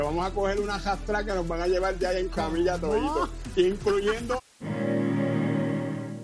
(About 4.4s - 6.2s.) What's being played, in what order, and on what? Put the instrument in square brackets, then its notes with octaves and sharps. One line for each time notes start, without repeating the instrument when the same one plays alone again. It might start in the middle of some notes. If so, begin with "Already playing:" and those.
[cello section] A#2 D#3 G3 G#3 C#4